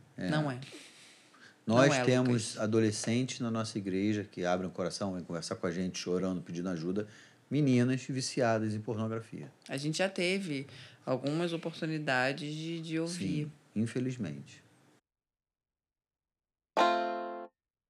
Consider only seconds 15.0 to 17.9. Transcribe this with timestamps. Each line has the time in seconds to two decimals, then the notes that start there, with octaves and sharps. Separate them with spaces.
16.77 A3 C4 F4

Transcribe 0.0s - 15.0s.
Não é. Nós Não é, temos Lucas. adolescentes na nossa igreja que abrem o coração, vêm conversar com a gente, chorando, pedindo ajuda. Meninas viciadas em pornografia. A gente já teve algumas oportunidades de, de ouvir. Sim, infelizmente.